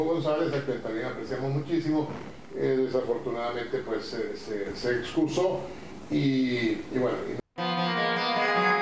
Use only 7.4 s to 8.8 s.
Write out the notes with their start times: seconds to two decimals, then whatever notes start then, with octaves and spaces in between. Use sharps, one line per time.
7.58 F3 B3
7.77 F3
7.87 A#3
7.97 G#3
8.16 A#3 B3
8.36 G#3
8.46 G#4
8.56 F#3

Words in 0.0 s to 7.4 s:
González, a quien también apreciamos muchísimo, eh, desafortunadamente pues se, se- excusó y, bueno, y